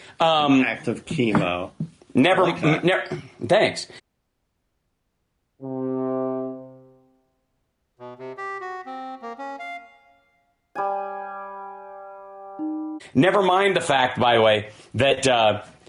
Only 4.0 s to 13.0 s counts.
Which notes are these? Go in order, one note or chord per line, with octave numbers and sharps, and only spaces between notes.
C3
B2
C3
G4
F#4
C4
A#3
C#4
F5
G3 G#5
D#4